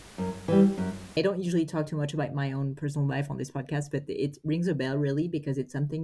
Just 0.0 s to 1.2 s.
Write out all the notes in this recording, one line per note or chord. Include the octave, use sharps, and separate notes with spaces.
F#2
E3 G3
F#2